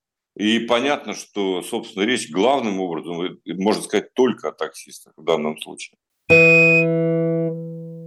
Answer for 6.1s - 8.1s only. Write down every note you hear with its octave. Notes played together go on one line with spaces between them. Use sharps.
E3 D#7